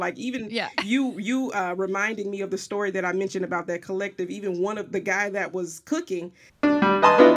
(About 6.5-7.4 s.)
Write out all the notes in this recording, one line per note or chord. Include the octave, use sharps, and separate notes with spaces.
D4
G3
B4 D#5 G#5 A5 C6 D#6
B3 D4 E4 F4 D#5